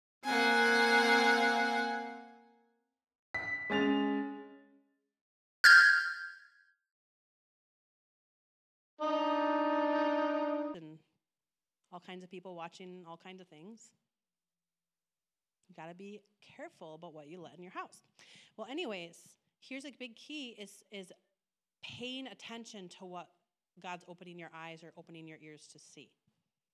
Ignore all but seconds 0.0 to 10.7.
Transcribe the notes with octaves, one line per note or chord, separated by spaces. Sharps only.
A#3 C4 F#5 G#5
B6
G#3 C#4 A6 F7
F6 G6 G#6
D4 D#4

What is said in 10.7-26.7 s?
and all kinds of people watching all kinds of things. You got to be careful about what you let in your house. Well, anyways, here's a big key is is paying attention to what God's opening your eyes or opening your ears to see.